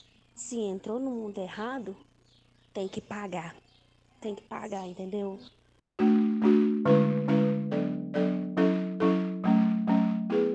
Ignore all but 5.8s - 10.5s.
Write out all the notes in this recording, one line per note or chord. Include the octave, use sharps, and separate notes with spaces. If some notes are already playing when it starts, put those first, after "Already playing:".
A3 D4 F#4
A3 D4 F#4
D3 G#3 C#4 E4 B4
D3 G#3 C#4 E4 B4
F#3 B3 D4 A4 D5
F#3 B3 D4 A4 D5
F#3 C#4 E4 A4
F#3 C#4 E4 A4
F#3 A3 C#4
F#3 A3 C#4
B3 E4 G#4 B4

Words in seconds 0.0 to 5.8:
se entrou no mundo errado, tem que pagar. Tem que pagar, entendeu?